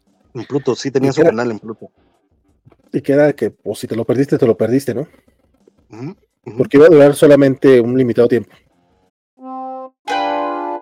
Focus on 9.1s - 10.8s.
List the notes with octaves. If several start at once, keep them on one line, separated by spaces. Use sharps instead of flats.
C4
D4 F4 G#4 B4 G5